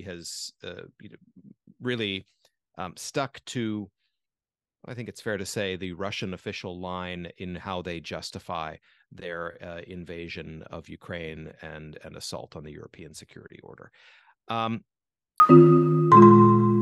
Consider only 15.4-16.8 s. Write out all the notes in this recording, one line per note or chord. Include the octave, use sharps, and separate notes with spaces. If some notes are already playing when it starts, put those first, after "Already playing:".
Already playing: D#6
D#3 C4 F4
A#2 G#3 F4 C6
C6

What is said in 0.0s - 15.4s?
has uh, you know, really um, stuck to. I think it's fair to say the Russian official line in how they justify their uh, invasion of Ukraine and an assault on the European security order. Um,